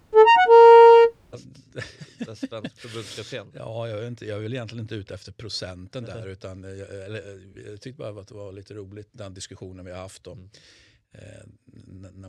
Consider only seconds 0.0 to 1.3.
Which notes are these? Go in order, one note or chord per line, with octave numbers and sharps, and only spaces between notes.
A4
A#5
F#5
A#4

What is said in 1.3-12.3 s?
bäst, bäst svensk förbundskapten. Ja, jag är, inte, jag är väl egentligen inte ute efter procenten där utan jag, eller, jag tyckte bara att det var lite roligt den diskussionen vi har haft om mm. Eh, när